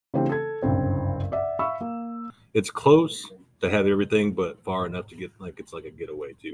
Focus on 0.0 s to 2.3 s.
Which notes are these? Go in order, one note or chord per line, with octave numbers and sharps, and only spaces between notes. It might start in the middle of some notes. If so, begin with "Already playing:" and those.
C#3 E3 A3 C4 D4 G4
A4 G#6
F#1 C2 G2 C#3 C4
D5 E5 F#5
E5 F5 B5 C#6 E6
A#3